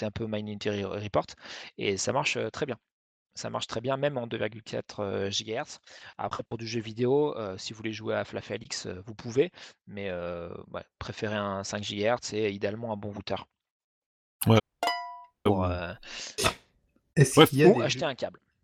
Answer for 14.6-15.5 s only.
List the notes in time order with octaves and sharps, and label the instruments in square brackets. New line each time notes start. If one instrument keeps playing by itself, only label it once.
[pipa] F5 B5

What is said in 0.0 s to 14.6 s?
un peu Minority Report et ça marche très bien. Ça marche très bien, même en 2,4 GHz. Après, pour du jeu vidéo, euh, si vous voulez jouer à Fla Felix, euh, vous pouvez, mais euh, ouais, préférez un 5 GHz et idéalement un bon routeur. Ouais,